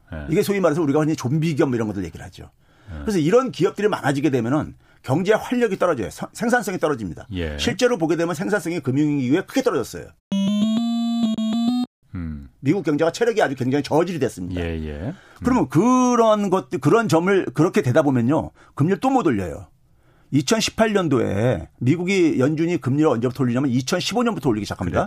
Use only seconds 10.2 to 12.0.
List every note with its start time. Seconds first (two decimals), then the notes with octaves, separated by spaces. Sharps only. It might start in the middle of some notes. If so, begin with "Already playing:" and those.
10.32 G3
10.47 G#3
10.62 A3
10.77 A#3
11.23 A3
11.38 A3
11.53 A#3
11.68 B3